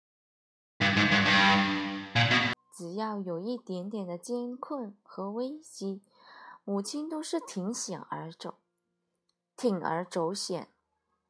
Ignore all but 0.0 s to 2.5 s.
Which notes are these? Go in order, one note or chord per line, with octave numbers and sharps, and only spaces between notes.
G2
G#2
G2
G2
A#2
B2